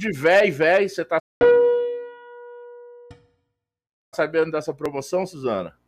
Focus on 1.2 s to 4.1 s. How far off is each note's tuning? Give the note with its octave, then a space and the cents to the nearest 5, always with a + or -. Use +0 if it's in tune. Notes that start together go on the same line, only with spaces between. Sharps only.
B4 -40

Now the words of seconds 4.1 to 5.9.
sabendo dessa promoção, Suzana?